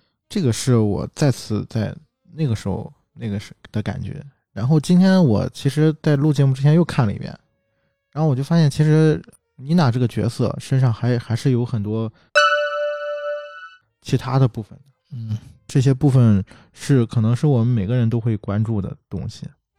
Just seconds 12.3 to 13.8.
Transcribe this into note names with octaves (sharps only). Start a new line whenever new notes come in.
D5 E6 F#6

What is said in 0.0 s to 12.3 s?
这个是我再次在那个时候那个时的感觉。然后今天我其实，在录节目之前又看了一遍，然后我就发现，其实妮娜这个角色身上还还是有很多